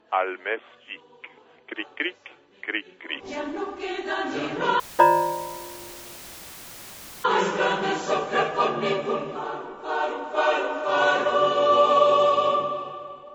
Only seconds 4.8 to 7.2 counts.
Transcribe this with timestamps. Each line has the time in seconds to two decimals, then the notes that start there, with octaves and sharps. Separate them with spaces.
4.99 F4 C5 D5 D#5 A#5 B5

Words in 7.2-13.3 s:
que no sofre com ningú. Faro, faro, faro.